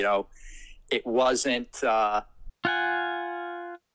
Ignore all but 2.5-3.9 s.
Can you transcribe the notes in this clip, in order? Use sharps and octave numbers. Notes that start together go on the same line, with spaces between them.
F4 F#5 G#5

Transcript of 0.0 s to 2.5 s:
know, it wasn't uh,